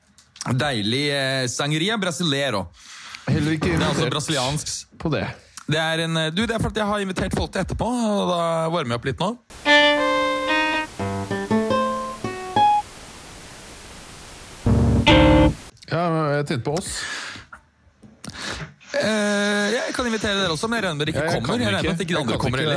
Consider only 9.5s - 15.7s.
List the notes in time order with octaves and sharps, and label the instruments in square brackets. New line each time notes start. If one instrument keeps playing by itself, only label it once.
[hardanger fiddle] D4 D5
C5
D#4
[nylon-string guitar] G2
G3
A3
C5
F#4
G#5
[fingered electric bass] C#2 G2 A#2
[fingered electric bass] A1 D2 [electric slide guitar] D4 D#4 C5